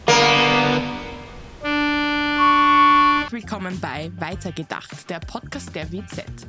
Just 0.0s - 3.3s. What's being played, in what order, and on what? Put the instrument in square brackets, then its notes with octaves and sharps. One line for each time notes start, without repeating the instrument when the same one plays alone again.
[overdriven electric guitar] D3 B3 [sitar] A#3
[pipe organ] D4
[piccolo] C#6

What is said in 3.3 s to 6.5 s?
Herzlich willkommen bei Weitergedacht, der Podcast der WZ.